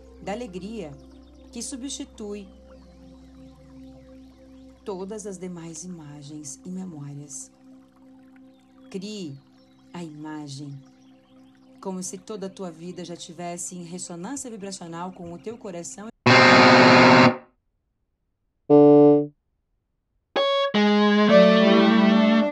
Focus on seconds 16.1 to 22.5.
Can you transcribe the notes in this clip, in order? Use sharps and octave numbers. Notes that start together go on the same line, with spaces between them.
B2 C4
D3
C#5
G#3
F#3 A3 D5
G3 E4 G4
D4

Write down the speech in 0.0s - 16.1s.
da alegria, que substitui todas as demais imagens e memórias. Crie a imagem como se toda a tua vida já tivesse em ressonância vibracional com o teu coração